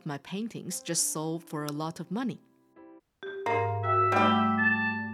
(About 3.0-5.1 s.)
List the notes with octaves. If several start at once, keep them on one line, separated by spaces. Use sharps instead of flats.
G4
G#2 A#3
F#4 E5 G5
G3 A3 G4 F#5 B5
A5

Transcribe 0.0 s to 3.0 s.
my paintings just sold for a lot of money.